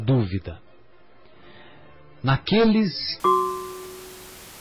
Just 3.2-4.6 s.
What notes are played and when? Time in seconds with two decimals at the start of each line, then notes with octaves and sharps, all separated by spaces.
3.24 F#4 D6